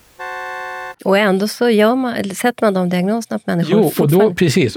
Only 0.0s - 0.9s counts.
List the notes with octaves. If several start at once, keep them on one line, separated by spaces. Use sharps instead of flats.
F#4 C5 A5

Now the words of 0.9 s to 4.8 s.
Och ändå så gör man, sätter man de diagnoserna på människor Jo, och då, precis.